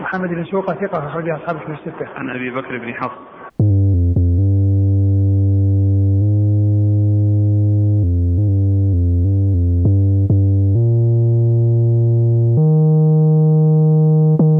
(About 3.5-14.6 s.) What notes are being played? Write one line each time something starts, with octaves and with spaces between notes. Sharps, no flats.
G#2
G2
F2
F2
G2
G#2
F2
G#2
G2
F2
G2
F2
G2
G2
A#2
D#3
D#3